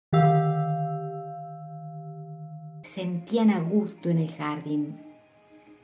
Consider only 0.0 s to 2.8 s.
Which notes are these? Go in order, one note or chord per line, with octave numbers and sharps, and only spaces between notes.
D3 D#3 G4 F5 E6